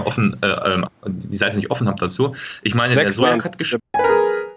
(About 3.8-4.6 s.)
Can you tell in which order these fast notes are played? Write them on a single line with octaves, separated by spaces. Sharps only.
G#5 B4 A#4 G#4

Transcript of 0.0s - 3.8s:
offen, äh, ähm, die Seite nicht offen habe dazu. Ich meine, Sechs der Sojak hat gespielt.